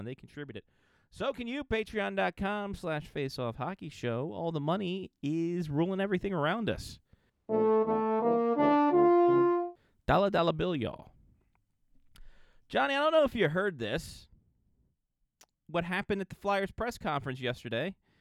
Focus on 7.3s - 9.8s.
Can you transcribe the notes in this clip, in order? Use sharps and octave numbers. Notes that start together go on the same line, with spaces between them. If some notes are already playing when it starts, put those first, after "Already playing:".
A#1 A#2 A3
E2 D3 A3
G1 G2 E3 A#3
D2 C#3 E3 D4
D2 D3 F4
C#2 C#3 E3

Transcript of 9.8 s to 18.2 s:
Dollar dollar bill, y'all. Johnny, I don't know if you heard this. What happened at the Flyers press conference yesterday